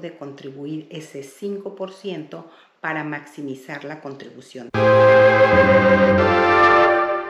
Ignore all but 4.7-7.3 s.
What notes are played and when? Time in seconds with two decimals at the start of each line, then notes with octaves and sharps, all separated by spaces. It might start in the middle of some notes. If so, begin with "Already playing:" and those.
4.74 A2 G4 G#4 C5
5.52 F#2 G3 D#4
6.18 F4 G4 A4 D5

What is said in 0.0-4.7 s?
de contribuir ese 5% para maximizar la contribución